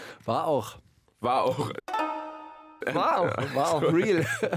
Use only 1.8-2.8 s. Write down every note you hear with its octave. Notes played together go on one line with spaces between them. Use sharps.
F#4
A4
D#4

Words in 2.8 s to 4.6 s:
War auch, war auch real.